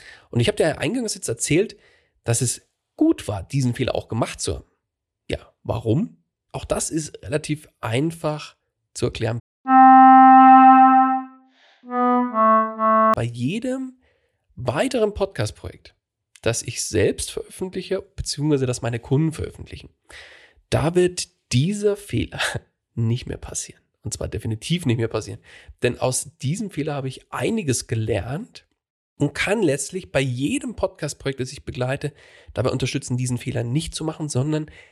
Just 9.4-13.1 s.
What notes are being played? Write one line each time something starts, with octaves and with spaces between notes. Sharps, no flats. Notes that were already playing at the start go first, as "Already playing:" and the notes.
C4
B3
A3
A3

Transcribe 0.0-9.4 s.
Und ich habe dir eingangs jetzt erzählt, dass es gut war, diesen Fehler auch gemacht zu haben. Ja, warum? Auch das ist relativ einfach zu erklären.